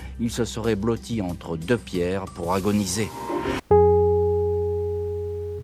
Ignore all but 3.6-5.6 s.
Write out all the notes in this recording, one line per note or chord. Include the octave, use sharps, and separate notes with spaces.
F2 G#4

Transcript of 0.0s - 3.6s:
Il se serait blotti entre deux pierres pour agoniser.